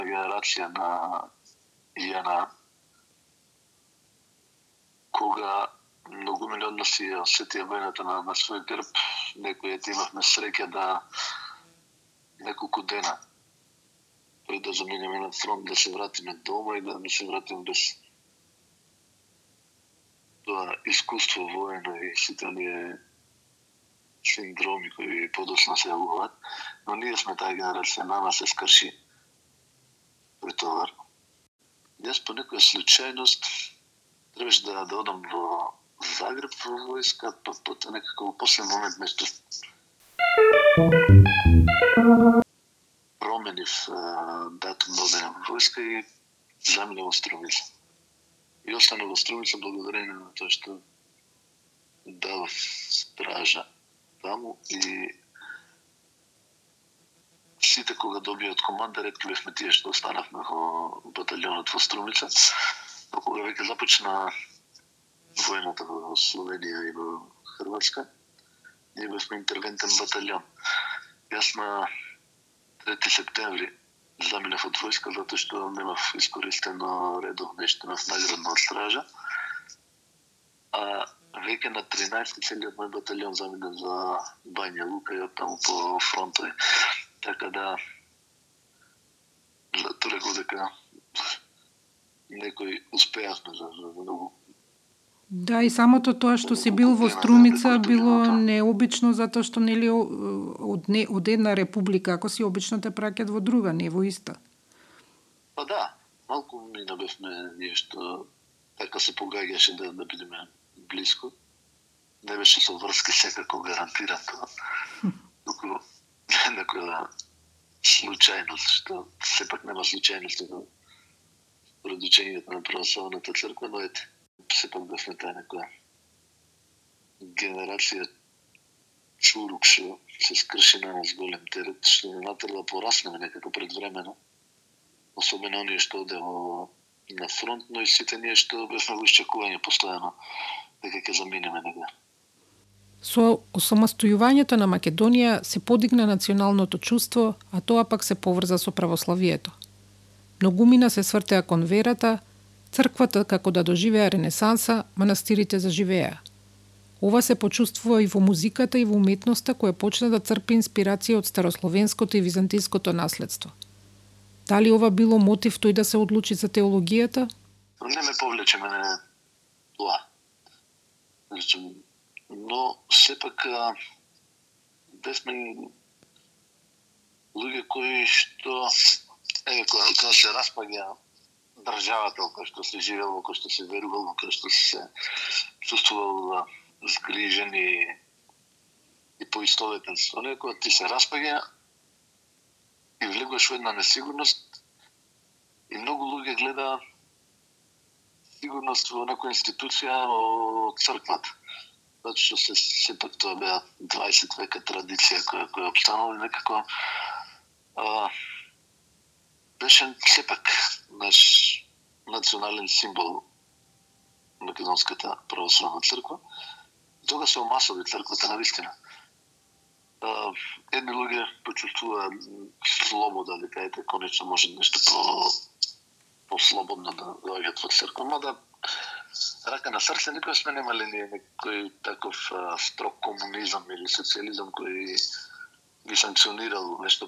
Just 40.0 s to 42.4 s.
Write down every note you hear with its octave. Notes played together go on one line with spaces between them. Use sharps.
F5
A4
D5
E3
B4
G2
G#5
E2
F5
B4
A#3
A#3